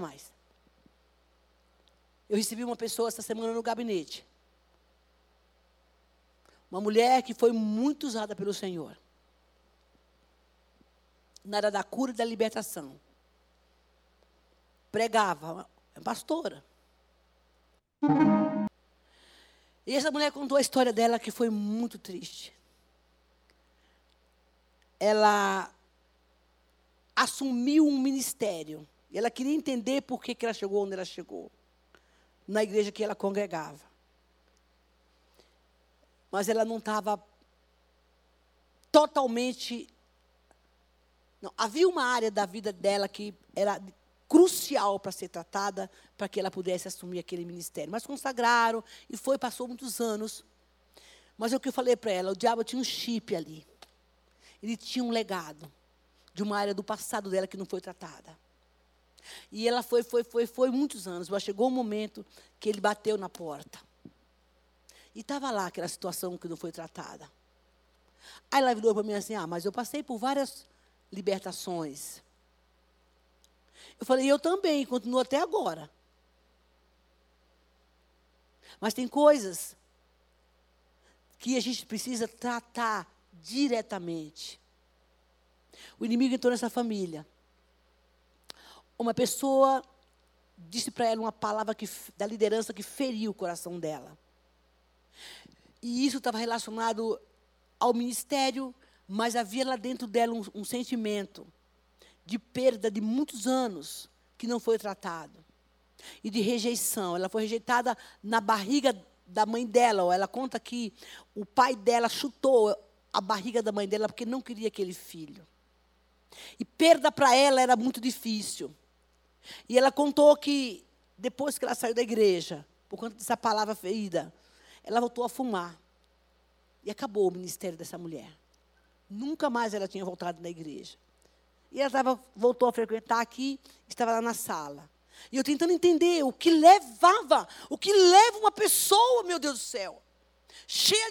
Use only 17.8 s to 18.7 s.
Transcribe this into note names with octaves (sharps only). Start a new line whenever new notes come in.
D4
D#3
C#4
D#4
G#3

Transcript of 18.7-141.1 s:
E essa mulher contou a história dela que foi muito triste. Ela assumiu um ministério. E ela queria entender por que, que ela chegou onde ela chegou. Na igreja que ela congregava. Mas ela não estava totalmente. Não, havia uma área da vida dela que era crucial para ser tratada, para que ela pudesse assumir aquele ministério. Mas consagraram, e foi, passou muitos anos. Mas é o que eu falei para ela, o diabo tinha um chip ali. Ele tinha um legado de uma área do passado dela que não foi tratada. E ela foi, foi, foi, foi muitos anos, mas chegou um momento que ele bateu na porta. E estava lá aquela situação que não foi tratada. Aí ela virou para mim assim: Ah, mas eu passei por várias libertações. Eu falei, eu também, continuo até agora. Mas tem coisas que a gente precisa tratar diretamente. O inimigo entrou nessa família. Uma pessoa disse para ela uma palavra que, da liderança que feriu o coração dela. E isso estava relacionado ao ministério, mas havia lá dentro dela um, um sentimento de perda de muitos anos que não foi tratado. E de rejeição. Ela foi rejeitada na barriga da mãe dela. Ela conta que o pai dela chutou a barriga da mãe dela porque não queria aquele filho. E perda para ela era muito difícil. E ela contou que depois que ela saiu da igreja, por conta dessa palavra ferida, ela voltou a fumar. E acabou o ministério dessa mulher. Nunca mais ela tinha voltado na igreja. E ela tava, voltou a frequentar aqui, estava lá na sala. E eu tentando entender o que levava, o que leva uma pessoa, meu Deus do céu, cheia